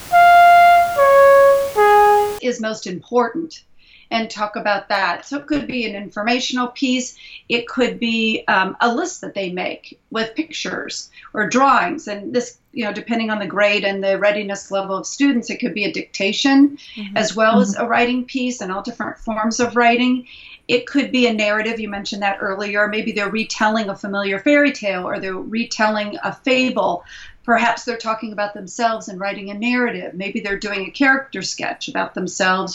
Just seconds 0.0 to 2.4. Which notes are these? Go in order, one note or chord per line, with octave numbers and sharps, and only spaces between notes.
F5
C#5
G#4